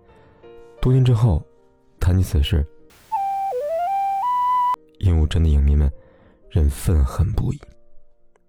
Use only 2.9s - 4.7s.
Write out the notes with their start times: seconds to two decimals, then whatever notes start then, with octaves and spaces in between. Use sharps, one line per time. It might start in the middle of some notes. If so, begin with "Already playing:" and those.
3.12 A5
3.16 G5
3.52 B4
3.61 D5
3.69 E5
3.79 F5
3.87 G5
4.22 B5